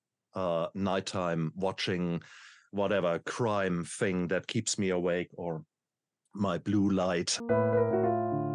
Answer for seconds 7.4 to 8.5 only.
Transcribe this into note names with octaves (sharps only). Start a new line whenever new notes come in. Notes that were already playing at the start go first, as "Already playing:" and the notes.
Already playing: A#3
A2 B4
B4
A#4
A2 F#4
F4
D3